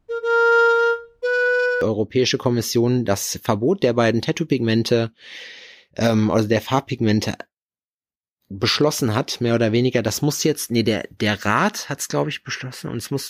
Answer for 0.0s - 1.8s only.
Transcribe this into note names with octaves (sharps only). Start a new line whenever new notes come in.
A#4
A#4
B4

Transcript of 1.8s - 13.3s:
Europäische Kommission das Verbot der beiden Tattoo-Pigmente, ähm, also der Farbpigmente beschlossen hat, mehr oder weniger. Das muss jetzt, nee, der, der Rat hat es, glaube ich, beschlossen und es muss